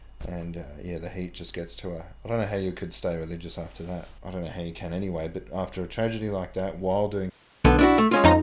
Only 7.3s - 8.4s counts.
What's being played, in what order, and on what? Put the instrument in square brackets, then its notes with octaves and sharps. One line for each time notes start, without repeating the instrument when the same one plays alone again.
[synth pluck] B1 [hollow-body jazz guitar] D3 B3 A4
[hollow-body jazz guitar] D4 E4 F#4
A3
G#3 C#4 F4
[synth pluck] F2 D#4 A#5